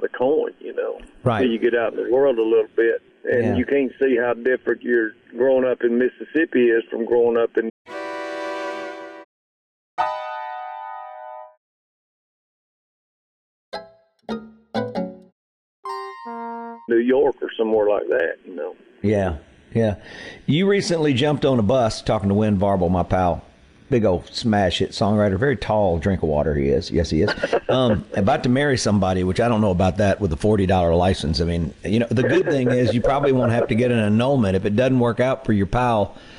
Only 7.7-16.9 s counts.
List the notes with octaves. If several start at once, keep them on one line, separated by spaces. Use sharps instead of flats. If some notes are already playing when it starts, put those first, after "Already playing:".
E4 F#4 G4 B4 D5
D#5 F#5 G5 A5 B5 D#6
C5 E5 G#5
D2 A#4 D#6
A2 C4 B4 C5 F#5 B5
D2 F#3 C#4
G4 A#5 C6
A#3